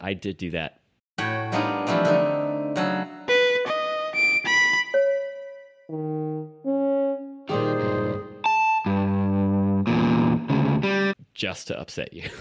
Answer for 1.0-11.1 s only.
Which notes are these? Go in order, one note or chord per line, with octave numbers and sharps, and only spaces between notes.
A2 F#4 C#5 G5 B5
G3 A#3 B3 D4 D#4 F4
E3 F3 G3 A3 C4
D3 A3 D#4
C#3 F#3 A4
B4
D#5
D7
B5
C#5
D#3
C#4
A#2 D#3 G3 D#4 G4 G#4 C5
C#2 G2
A5
G2
E2 A#2
D2 C#3
G3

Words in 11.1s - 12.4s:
just to upset you.